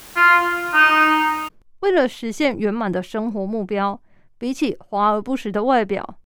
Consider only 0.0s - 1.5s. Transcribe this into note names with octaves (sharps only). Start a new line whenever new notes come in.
F4
D#4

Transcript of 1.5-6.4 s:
为了实现圆满的生活目标，比起华而不实的外表。